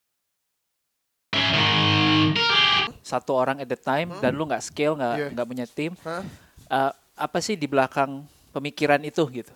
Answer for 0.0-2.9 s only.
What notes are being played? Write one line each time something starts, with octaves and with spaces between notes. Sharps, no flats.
C#4 E5
G#2 D#3
A#4
G4 G#4